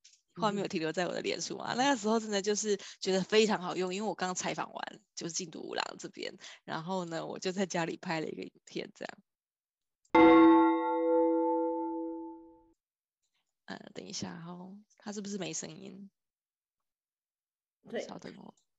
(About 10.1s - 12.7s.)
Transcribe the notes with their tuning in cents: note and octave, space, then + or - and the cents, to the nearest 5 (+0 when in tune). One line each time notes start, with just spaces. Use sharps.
E4 +0 B4 +10 A5 +0